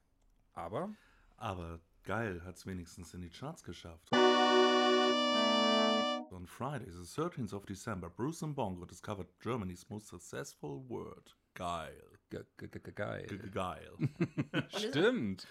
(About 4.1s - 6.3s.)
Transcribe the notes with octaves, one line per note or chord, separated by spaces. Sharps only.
B3 D#4 F#4 D5
A3